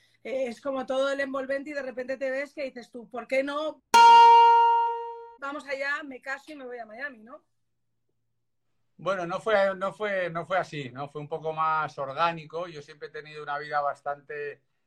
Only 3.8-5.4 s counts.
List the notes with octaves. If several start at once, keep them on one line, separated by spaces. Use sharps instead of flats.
A#4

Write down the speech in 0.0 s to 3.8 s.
eh, es como todo el envolvente y de repente te ves que dices tú, ¿por qué no?